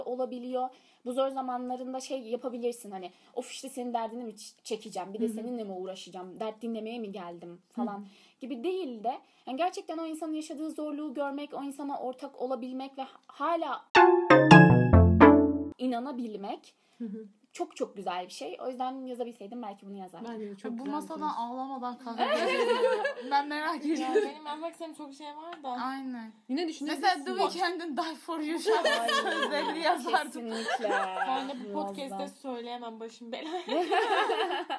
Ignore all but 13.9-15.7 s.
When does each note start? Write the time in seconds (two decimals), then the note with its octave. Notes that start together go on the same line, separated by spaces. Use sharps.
13.95 F4 F#4 G#5 A5
14.30 C#3 D#4 C5 A6
14.51 D3 F3 E4 G#5 G#6 E7
14.70 B2
14.93 F2 A3
15.20 C#4 D4 E4 A4